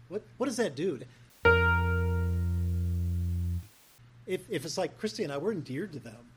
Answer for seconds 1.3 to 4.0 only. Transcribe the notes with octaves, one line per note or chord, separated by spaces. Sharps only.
F2 A#4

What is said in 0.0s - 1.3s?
What, what does that do?